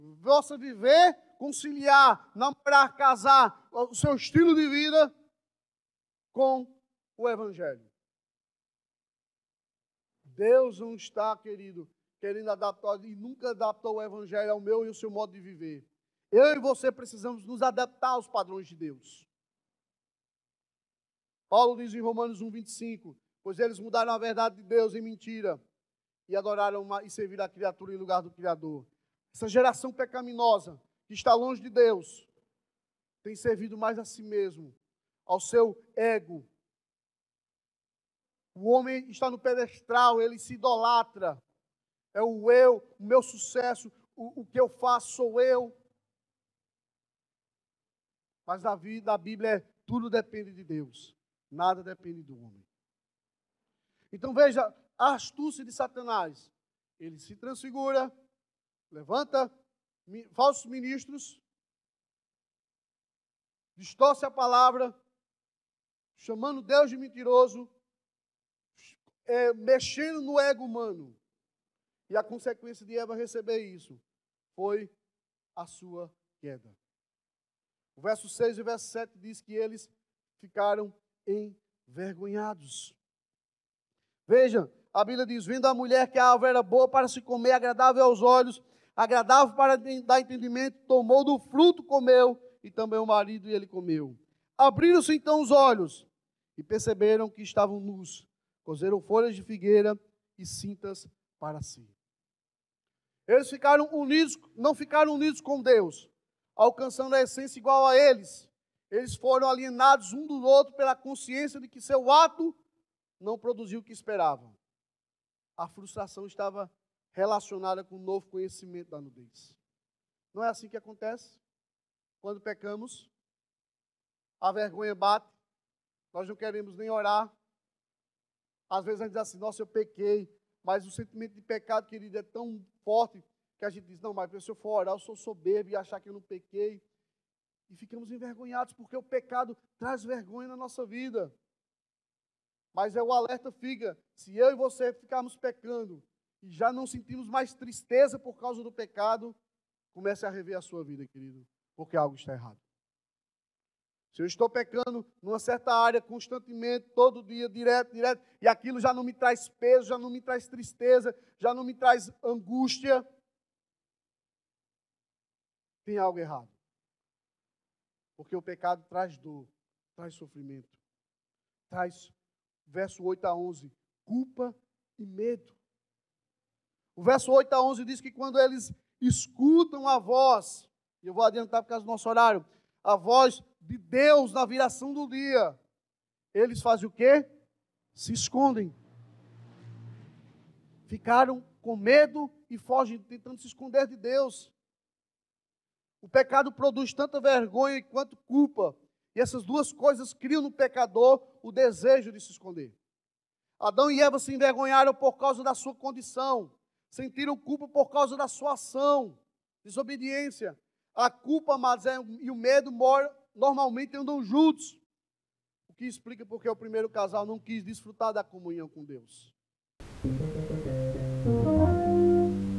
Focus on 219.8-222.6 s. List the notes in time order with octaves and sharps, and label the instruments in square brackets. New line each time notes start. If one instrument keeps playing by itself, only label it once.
[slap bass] C3
D#3
D#3
D#3
C3
C3
[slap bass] A#2 [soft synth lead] A#3
[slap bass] A#2
G2
[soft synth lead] D#4
[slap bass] F2 [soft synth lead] D#4
[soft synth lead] F4
[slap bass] G2
G2